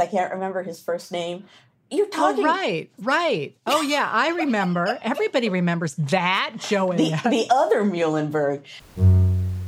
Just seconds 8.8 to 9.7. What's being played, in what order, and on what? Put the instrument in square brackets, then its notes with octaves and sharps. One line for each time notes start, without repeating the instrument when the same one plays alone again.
[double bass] F#2